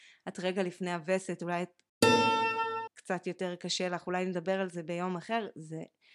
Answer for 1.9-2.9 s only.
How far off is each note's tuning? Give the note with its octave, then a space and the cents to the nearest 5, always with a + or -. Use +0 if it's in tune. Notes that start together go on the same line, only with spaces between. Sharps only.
A4 +35